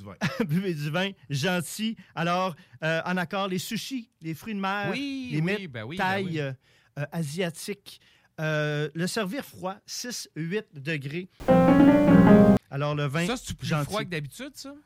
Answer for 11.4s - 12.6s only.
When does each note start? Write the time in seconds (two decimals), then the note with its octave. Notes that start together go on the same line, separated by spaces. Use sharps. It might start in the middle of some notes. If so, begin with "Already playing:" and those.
11.48 C2 A#2 F3 C4
11.68 C#4
11.80 C#4
11.88 D4
12.07 C2 A#2 F3 C#4
12.27 G#3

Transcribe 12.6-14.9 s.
Alors, le vin, Ça, c'est plus froid que d'habitude, ça?